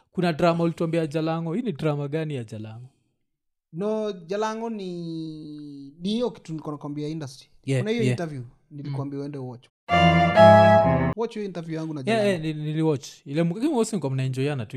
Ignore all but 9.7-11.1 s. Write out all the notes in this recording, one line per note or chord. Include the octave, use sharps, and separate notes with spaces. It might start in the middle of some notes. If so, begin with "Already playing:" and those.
F2 E3 D5 F5
G#2 F3 E5 G#5
E2 C3